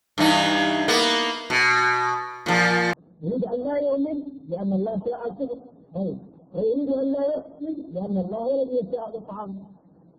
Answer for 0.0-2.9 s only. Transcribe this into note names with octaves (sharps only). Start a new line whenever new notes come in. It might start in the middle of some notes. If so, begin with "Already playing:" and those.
G2 E3 D#4
A#3 B3
B2
A#2 F3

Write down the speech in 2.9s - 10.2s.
يريد أن لا يؤمن لأن الله شاء الكفر طيب ويريد أن لا يحسن لأن الله هو الذي يشاء الاطعام